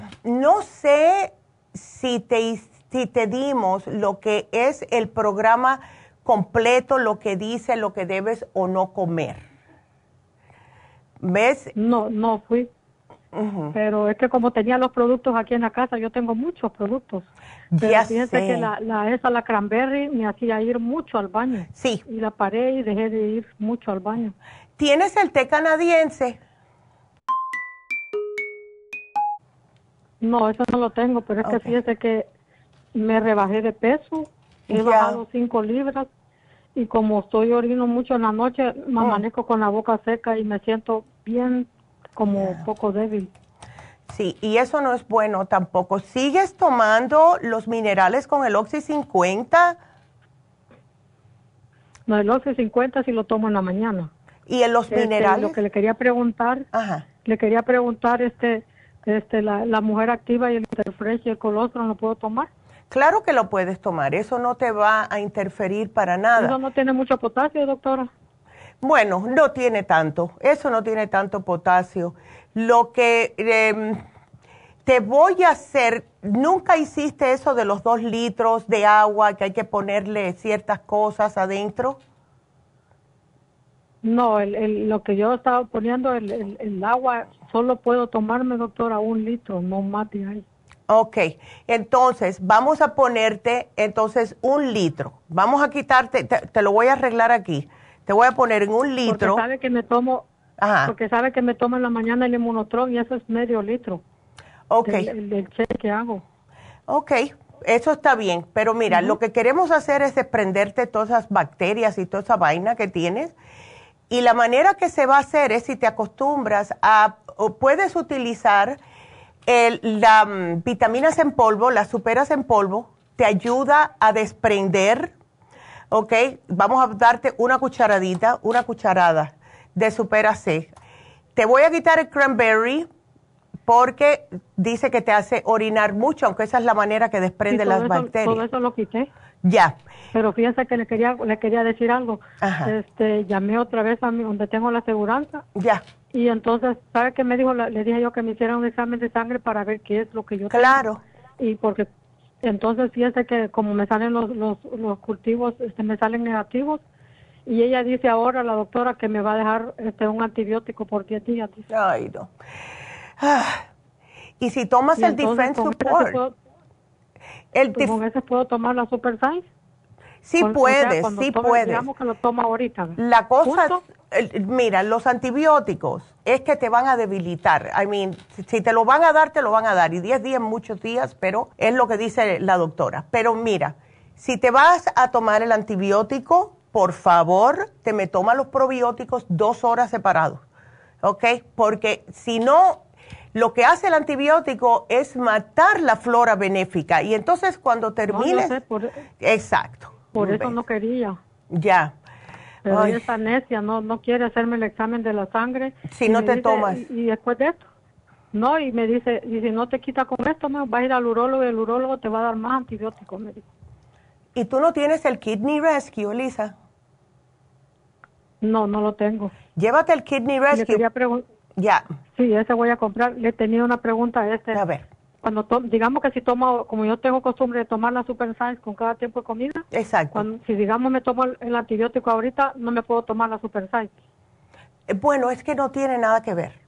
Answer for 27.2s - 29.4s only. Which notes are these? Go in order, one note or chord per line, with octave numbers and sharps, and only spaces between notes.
C6
B6
D7
G#4
C#7
D#7
G#5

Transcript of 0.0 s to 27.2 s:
no sé si te, si te dimos lo que es el programa completo, lo que dice lo que debes o no comer. ¿Ves? No, no fui. Pero es que como tenía los productos aquí en la casa, yo tengo muchos productos. Pero Ya fíjense sé. que la, la, esa, la cranberry, me hacía ir mucho al baño. Sí. Y la paré y dejé de ir mucho al baño. ¿Tienes el té canadiense?